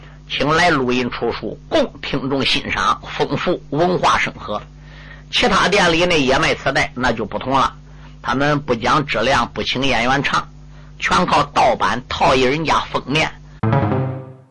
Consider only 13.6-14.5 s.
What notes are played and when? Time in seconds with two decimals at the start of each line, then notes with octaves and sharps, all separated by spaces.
13.63 A2
13.73 C#3
13.82 G#2
13.92 C3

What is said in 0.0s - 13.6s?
请来录音出书，供听众欣赏，丰富文化生活。其他店里呢也卖磁带，那就不同了。他们不讲质量，不请演员唱，全靠盗版套印人家封面，